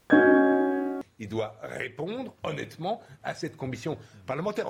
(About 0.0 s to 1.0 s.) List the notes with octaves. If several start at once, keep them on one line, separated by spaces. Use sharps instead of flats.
C#4 F#4 D#5 G6 G#6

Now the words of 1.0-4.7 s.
il doit répondre honnêtement à cette commission parlementaire.